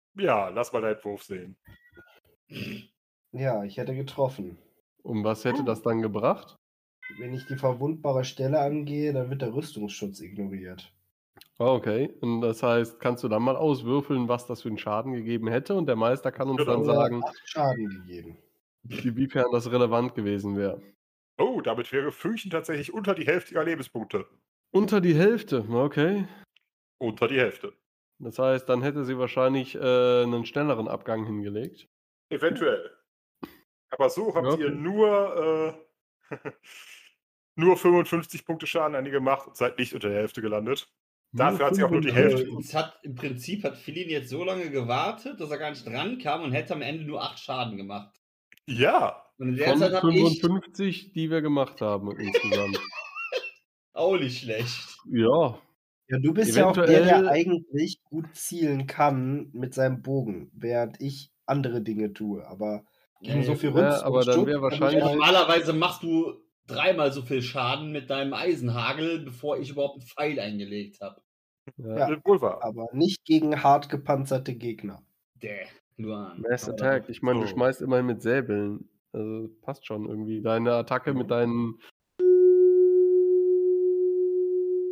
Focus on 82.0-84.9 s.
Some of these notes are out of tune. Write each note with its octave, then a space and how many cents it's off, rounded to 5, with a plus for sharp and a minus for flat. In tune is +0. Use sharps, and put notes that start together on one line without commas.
F#4 -25